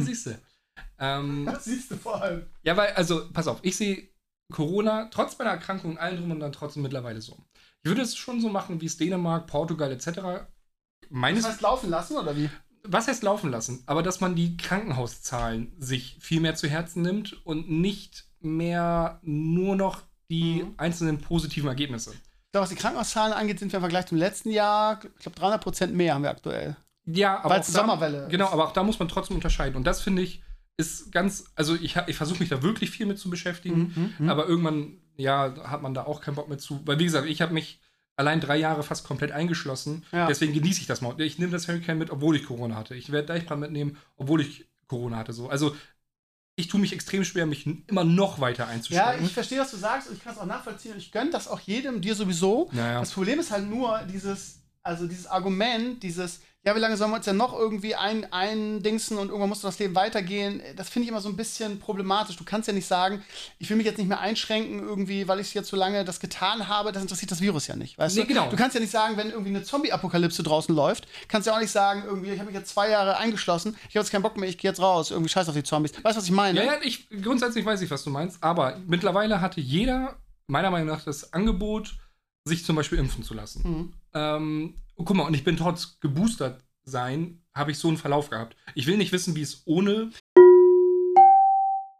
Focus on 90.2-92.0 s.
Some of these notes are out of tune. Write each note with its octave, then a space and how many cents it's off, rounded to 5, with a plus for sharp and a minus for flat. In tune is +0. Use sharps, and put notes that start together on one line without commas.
F#4 -40
G5 -15